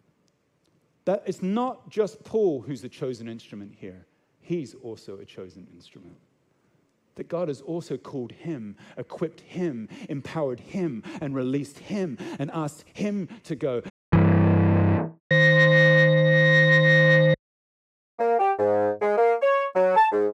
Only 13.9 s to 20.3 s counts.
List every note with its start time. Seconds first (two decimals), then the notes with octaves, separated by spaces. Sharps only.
14.13 G2 E3
15.31 D#3 C5 A#6
18.19 A#3
18.39 G4
18.59 G#2
19.01 G#3
19.17 A#3
19.42 C#5
19.75 F#3
19.96 A5
20.12 G#2